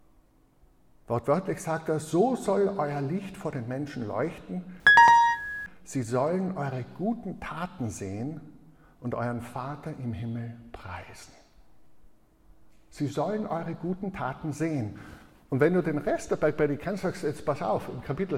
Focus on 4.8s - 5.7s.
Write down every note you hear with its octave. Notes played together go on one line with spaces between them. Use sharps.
G#6
A#5
A#5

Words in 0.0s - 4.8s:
Wortwörtlich sagt er, so soll euer Licht vor den Menschen leuchten,